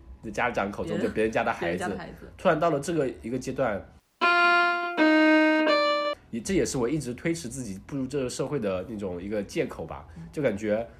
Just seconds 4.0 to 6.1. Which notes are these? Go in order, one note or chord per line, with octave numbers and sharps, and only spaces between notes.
F4
D#4
D5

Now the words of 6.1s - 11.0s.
也这也是我一直推迟自己步入这个社会的那种一个借口吧，就感觉